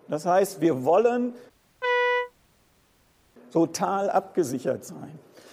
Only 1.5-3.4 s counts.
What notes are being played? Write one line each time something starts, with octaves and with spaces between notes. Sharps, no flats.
B4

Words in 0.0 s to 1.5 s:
Das heißt, wir wollen